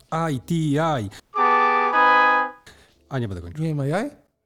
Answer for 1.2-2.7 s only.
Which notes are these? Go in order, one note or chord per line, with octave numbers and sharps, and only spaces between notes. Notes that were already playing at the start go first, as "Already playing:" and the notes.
B3 G4 G#4 A5 D6
C4 D#4 B4 G#5 B5 D#6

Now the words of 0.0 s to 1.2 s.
ITI.